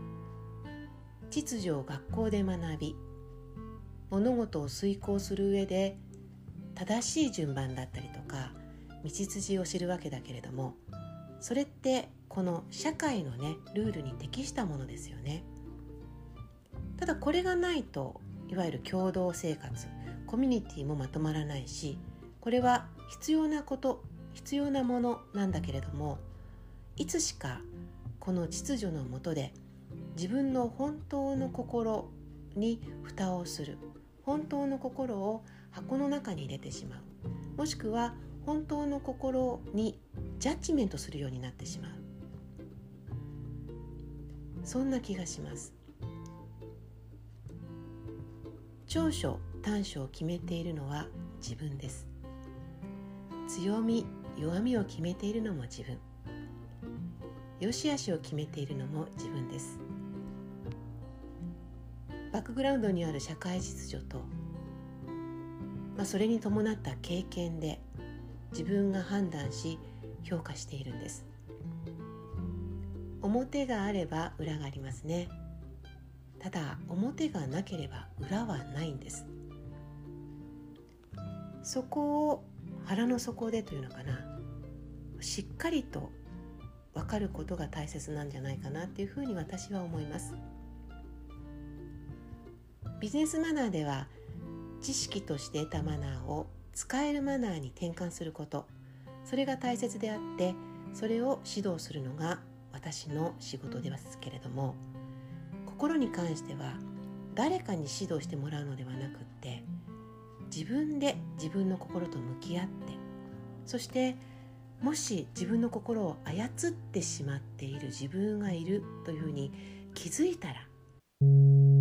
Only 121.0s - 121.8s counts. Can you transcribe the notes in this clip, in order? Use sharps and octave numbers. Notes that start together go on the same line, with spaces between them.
C#3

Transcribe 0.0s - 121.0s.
秩序を学校で学び物事を遂行する上で正しい順番だったりとか道筋を知るわけだけれどもそれってこの社会のねルールに適したものですよね。ただこれがないといわゆる共同生活コミュニティもまとまらないしこれは必要なこと必要なものなんだけれどもいつしかこの秩序のもとで自分の本当の心に蓋をする本当の心を箱の中に入れてしまう。もしくは本当の心にジャッジメントするようになってしまう。そんな気がします。長所短所を決めているのは自分です。強み弱みを決めているのも自分。良し悪しを決めているのも自分です。バックグラウンドにある社会秩序と、まあ、それに伴った経験で自分が判断し評価しているんです。表があれば裏がありますね。ただ表がなければ裏はないんです。そこを腹の底でというのかな。しっかりと分かることが大切なんじゃないかなっていうふうに私は思います。ビジネスマナーでは知識として得たマナーを使えるマナーに転換すること。それが大切であってそれを指導するのが私の仕事ですけれども心に関しては誰かに指導してもらうのではなくって自分で自分の心と向き合ってそしてもし自分の心を操ってしまっている自分がいるというふうに気づいたら